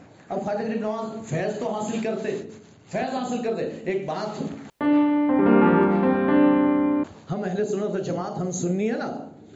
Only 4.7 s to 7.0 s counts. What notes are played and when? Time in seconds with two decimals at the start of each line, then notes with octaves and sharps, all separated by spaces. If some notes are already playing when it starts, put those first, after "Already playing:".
4.81 D4
5.29 C4
5.39 G3
5.46 A#3
5.61 F3
5.79 G3
6.03 C4
6.28 D4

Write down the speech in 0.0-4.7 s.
اب خواجہ غریب نواز فیض تو حاصل کرتے، فیض حاصل کرتے۔ ایک بات،